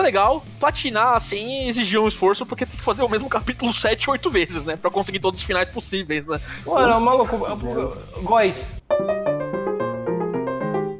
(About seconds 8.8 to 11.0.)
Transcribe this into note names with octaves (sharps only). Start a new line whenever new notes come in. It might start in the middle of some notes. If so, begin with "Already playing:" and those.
D5
G3
D#5
D3 D5
C5
G3 C5
G#4
A#2 C5
C5
F3 G#3 A#4
G#4
C3 A#4
C5
D#3 G#3 C5
G4